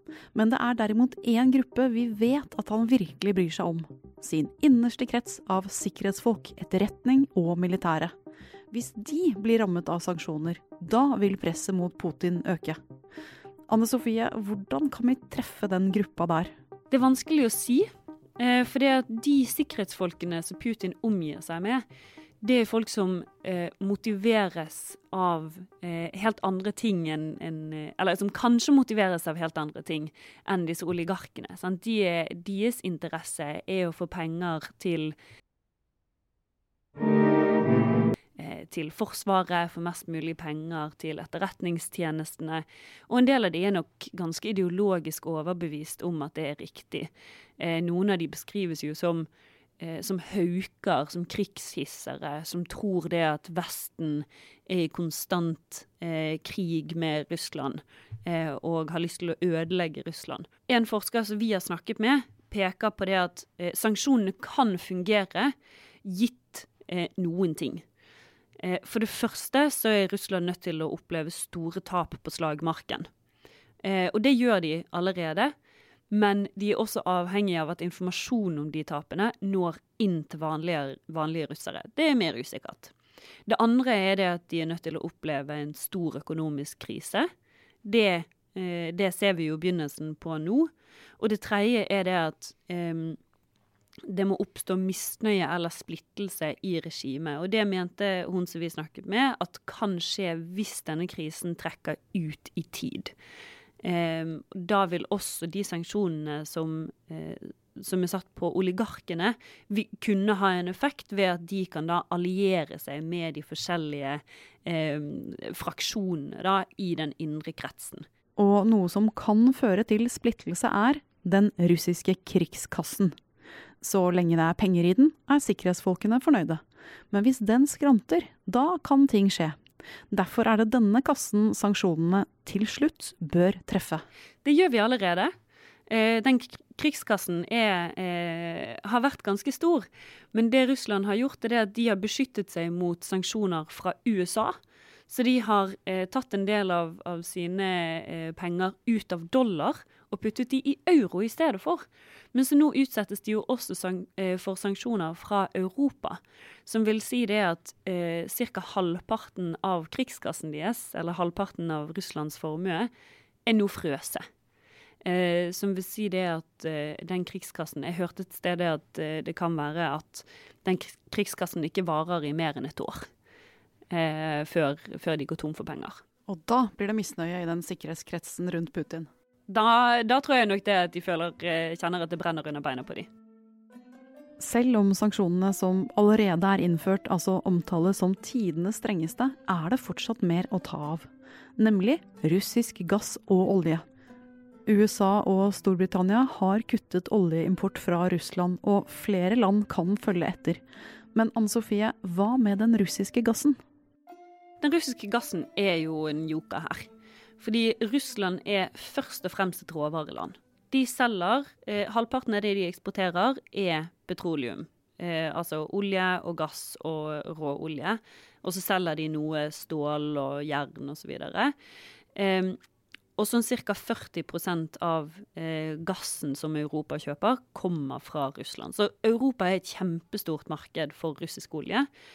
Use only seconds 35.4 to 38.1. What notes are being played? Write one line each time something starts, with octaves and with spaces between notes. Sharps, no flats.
D3 A3 D#4 G4 A#4
A#2 C#3 E3 A3 G4